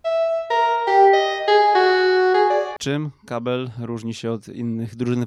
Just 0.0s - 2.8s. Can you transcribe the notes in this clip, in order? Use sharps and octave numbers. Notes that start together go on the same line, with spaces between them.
E5
A#4
G4
D#5
G#4
F#4
G#4
D5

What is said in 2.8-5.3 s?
czym Kabel różni się od innych drużyn